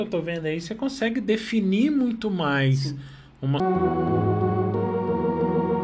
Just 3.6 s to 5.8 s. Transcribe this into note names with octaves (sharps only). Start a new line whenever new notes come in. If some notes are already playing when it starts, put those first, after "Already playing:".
Already playing: F#3 F#4
E2
G#2
F#3
F#3 A#3 A#4
E2
F#3